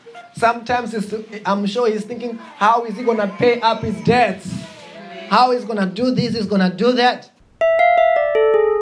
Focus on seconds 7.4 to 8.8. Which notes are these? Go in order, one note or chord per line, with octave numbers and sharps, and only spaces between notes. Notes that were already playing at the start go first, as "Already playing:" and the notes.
E5
F5
E5
D5
A4
G#4